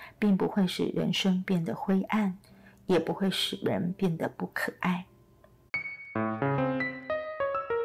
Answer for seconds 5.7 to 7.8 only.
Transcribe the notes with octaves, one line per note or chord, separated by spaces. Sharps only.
C#7
A2
C#3
C4
B6
D#5
C#5
E6
A#4